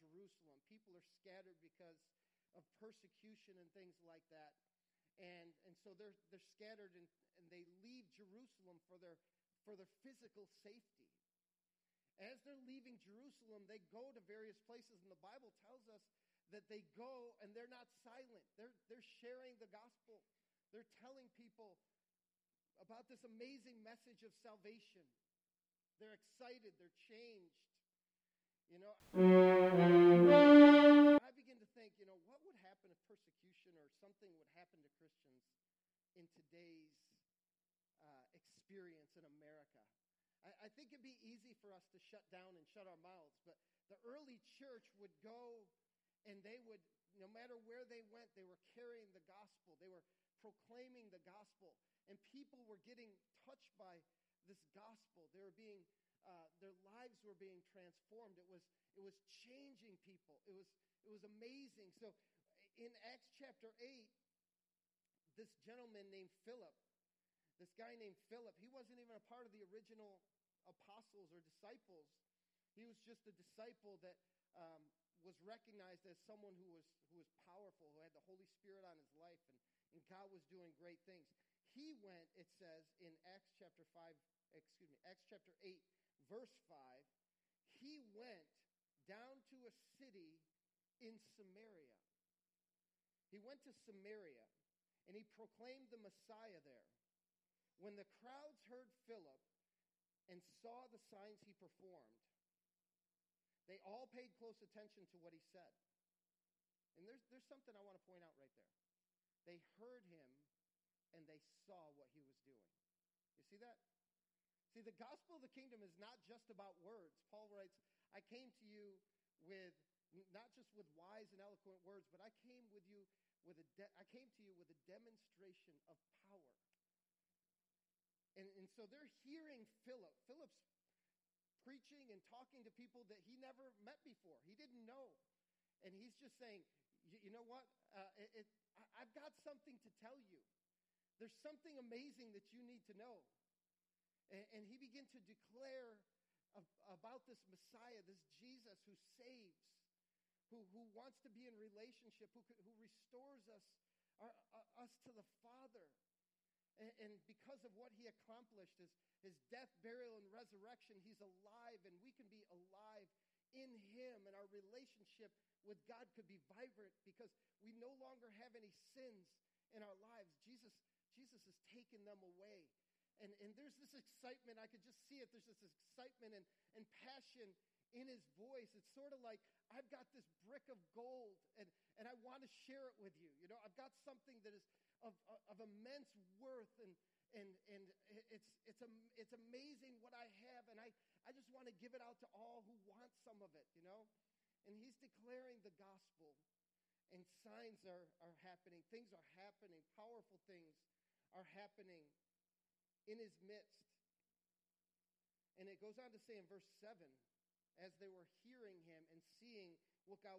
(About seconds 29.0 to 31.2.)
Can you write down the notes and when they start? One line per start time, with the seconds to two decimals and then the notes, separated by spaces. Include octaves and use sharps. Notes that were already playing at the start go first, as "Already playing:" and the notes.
29.19 F#3
29.76 F3
30.27 D4